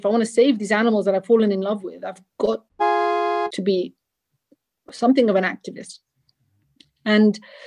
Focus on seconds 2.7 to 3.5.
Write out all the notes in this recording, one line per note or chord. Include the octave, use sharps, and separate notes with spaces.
F4 G#4 G#5